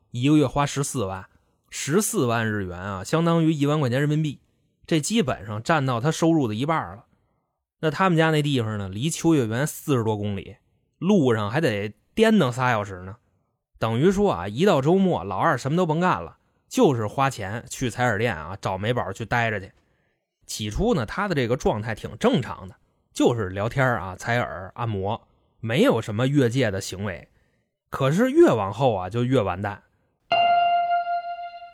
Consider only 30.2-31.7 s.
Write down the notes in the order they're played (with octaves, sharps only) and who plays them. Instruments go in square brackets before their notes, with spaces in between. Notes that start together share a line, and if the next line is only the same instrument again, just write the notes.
[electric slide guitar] F5